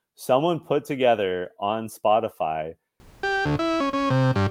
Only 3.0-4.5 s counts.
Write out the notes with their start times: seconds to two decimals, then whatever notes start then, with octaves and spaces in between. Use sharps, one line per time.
3.23 G4
3.45 D2
3.59 E4
3.80 C#4
3.93 C#4
4.10 C3
4.36 G2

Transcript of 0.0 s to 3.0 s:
Someone put together on Spotify